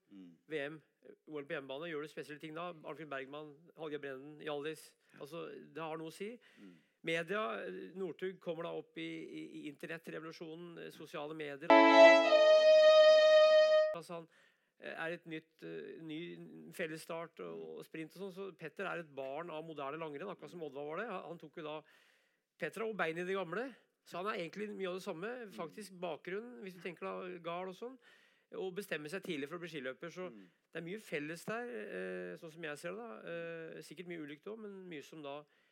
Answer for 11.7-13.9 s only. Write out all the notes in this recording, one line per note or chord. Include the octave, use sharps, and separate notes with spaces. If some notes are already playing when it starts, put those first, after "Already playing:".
Already playing: C#4 E4 A4
E5
D#5